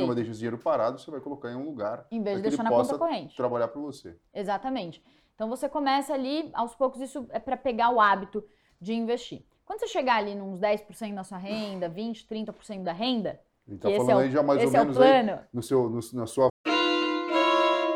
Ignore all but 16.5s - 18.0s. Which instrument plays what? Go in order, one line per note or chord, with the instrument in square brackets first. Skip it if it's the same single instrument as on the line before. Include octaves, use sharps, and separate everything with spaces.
[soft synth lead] D#4 [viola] F4 B4
[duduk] E4 [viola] F4 C#5 [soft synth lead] D#5